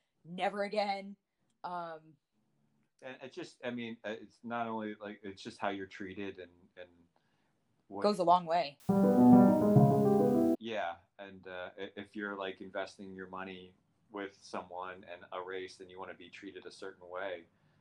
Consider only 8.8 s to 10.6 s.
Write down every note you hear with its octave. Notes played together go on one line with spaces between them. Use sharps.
G3
B3
B2
G3
D#4
G#3
C#3
G#3
G4
B3
E4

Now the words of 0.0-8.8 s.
never again. Um, And it's just, I mean, uh, it's not only like it's just how you're treated and and what, goes a long way.